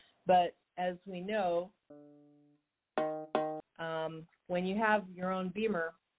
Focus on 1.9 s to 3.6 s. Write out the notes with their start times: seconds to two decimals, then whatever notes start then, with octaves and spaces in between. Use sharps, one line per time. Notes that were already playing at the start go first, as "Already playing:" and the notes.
Already playing: D3
2.98 D#3
3.35 D#3